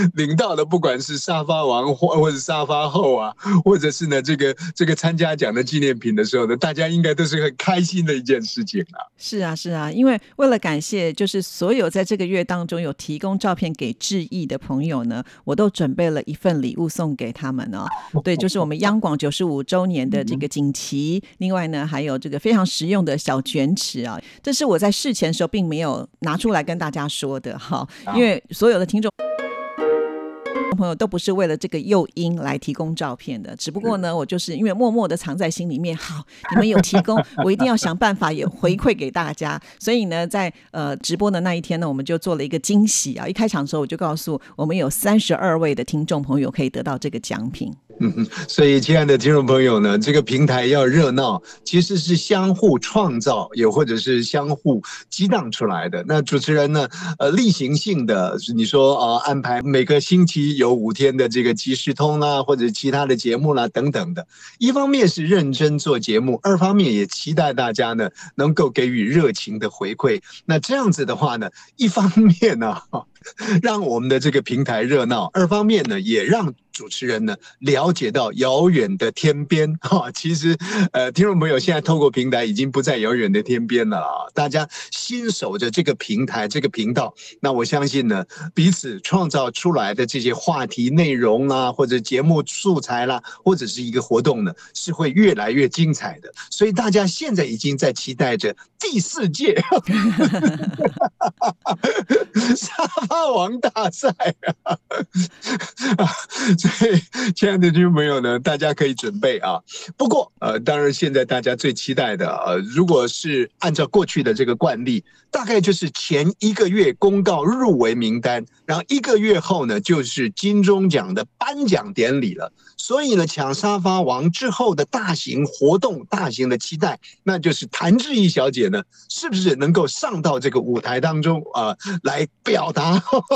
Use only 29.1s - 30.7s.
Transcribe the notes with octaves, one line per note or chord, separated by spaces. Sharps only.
D#5
C#5
D#4 G4 A#4
C#5
C#4 C5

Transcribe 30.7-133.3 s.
朋友都不是为了这个诱因来提供照片的，只不过呢，我就是因为默默的藏在心里面。好，你们有提供， 我一定要想办法也回馈给大家。所以呢，在呃直播的那一天呢，我们就做了一个惊喜啊！一开场的时候，我就告诉我们有三十二位的听众朋友可以得到这个奖品。嗯， 所以亲爱的听众朋友呢，这个平台要热闹，其实是相互创造，也或者是相互激荡出来的。那主持人呢，呃，例行性的，你说啊，安排每个星期有五天的这个即时通啦，或者其他的节目啦等等的，一方面是认真做节目，二方面也期待大家呢能够给予热情的回馈。那这样子的话呢，一方面呢。让我们的这个平台热闹，二方面呢，也让主持人呢了解到遥远的天边 哈。其实，呃，听众朋友现在透过平台已经不在遥远的天边了啊。大家新守着这个平台这个频道，那我相信呢，彼此创造出来的这些话题内容啊，或者节目素材啦，或者是一个活动呢，是会越来越精彩的。所以大家现在已经在期待着第四届。沙发王大赛啊！所以，亲爱的听众朋友呢，大家可以准备啊。不过，呃，当然，现在大家最期待的，呃，如果是按照过去的这个惯例，大概就是前一个月公告入围名单，然后一个月后呢，就是金钟奖的颁奖典礼了。所以呢，抢沙发王之后的大型活动、大型的期待，那就是谭志毅小姐呢，是不是能够上到这个舞台当中啊，来表达？